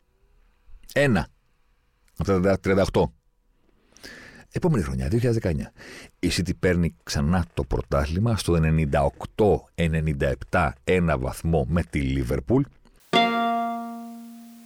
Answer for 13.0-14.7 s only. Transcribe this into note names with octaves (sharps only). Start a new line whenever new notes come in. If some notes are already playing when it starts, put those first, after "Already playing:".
A#3 F5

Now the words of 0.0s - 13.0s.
Ένα. Από τα 38. Επόμενη χρονιά, 2019. Η City παίρνει ξανά το πρωτάθλημα στο 98-97 ένα βαθμό με τη Liverpool